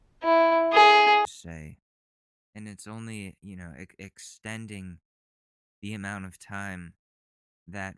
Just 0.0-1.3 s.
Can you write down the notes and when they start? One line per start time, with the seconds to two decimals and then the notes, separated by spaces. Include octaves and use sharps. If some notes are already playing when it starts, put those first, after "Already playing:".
0.23 E4
0.73 G#4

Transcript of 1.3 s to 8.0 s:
say. And it's only, you know, ex- extending the amount of time that